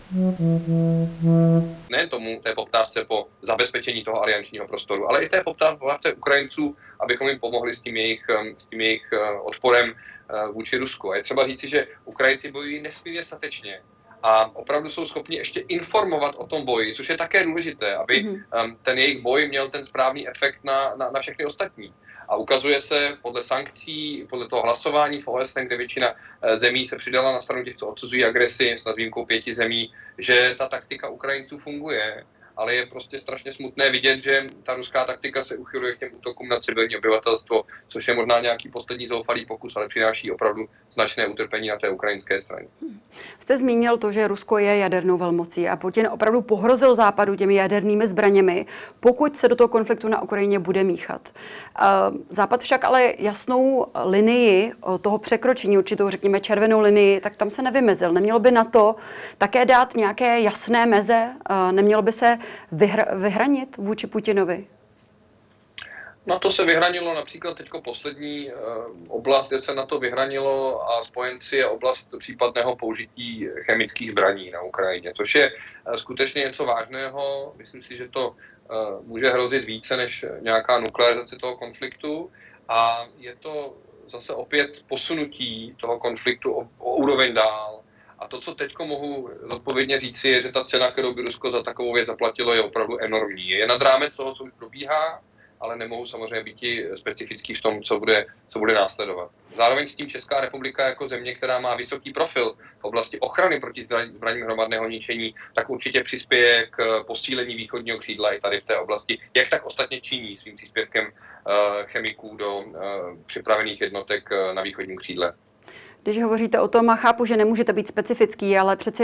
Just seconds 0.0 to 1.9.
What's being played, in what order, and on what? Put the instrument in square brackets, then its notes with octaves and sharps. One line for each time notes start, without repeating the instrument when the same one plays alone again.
[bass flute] F#3
E3
E3
E3